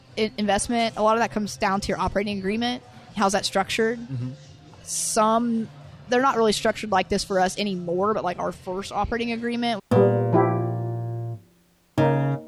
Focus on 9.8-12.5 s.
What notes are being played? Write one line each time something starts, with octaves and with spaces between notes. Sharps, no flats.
A#2 G3 B3
F3 E4 G4
C#3 A#3 D#4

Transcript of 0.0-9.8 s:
investment, a lot of that comes down to your operating agreement. How's that structured? Some they're not really structured like this for us anymore, but like our first operating agreement